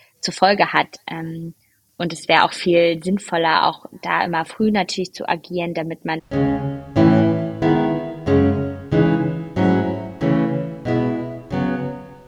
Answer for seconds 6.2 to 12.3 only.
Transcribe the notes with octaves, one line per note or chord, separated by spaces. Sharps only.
D#2 C#3 G#3 C#4
A2 E3 A3 C#4 E4
D#3 G#3 B3 E4
F#2 C#3 G#3 C#4
C#3 E3 G#3 D#4
G#2 F#3 A3 C#4 E4
C#3 E3 A3 C#4
B2 G#3 B3 E4
C#3 F#3 B3